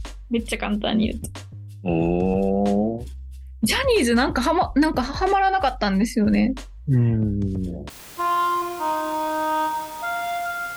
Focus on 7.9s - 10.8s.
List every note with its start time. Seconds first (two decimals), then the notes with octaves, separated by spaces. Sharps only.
8.18 F4
8.79 D#4
10.02 F5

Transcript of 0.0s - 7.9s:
めっちゃ簡単に言うと。うーん。ジャニーズなんかはま、なんかはまらなかったんですよね。うん。